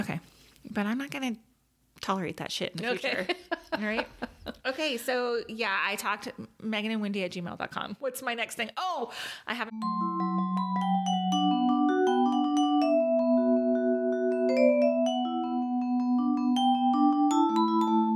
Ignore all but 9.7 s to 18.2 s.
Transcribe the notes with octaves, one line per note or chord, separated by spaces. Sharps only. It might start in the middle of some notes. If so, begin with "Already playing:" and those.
Already playing: A3
F#3 C6
E4
F#3
F#3
F#3 B5
F#3
G5
F#3
F#5
F#3
D4 F#5
B3
D4
F#4
B3 G5
D4
F#5
D4
F#5
D4
B3 E5
B3
B3
F#4
B3
F#4
B3
F#4
B3 E5
B3 C5
D5
B3
E5
B3
B3 F#5
E4
B3
B3
B3
B3
D4
B3
B3 G5
B3
D4
D4
E4 A5
A3
B5
E4
A5
A3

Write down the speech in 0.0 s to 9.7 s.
Okay. But I'm not going to tolerate that shit in the Okay. future. All right. Okay. So yeah, I talked Megan and Wendy at gmail.com. What's my next thing? Oh, I have